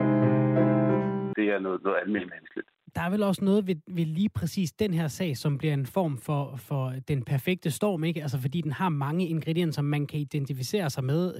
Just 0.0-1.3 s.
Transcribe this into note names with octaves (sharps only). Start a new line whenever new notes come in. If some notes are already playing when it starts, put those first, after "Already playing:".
Already playing: C3 D#3 G#3 C4 E4
C3
D#3 G#3 C4 E4
G3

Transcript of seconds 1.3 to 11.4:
Det er noget, noget almindeligt menneskeligt der er vel også noget ved, ved lige præcis den her sag, som bliver en form for, for den perfekte storm, ikke? Altså fordi den har mange ingredienser, man kan identificere sig med.